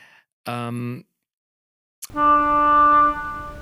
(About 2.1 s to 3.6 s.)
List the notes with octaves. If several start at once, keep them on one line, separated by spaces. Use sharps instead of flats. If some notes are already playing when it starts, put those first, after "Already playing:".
D4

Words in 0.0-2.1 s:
Ähm,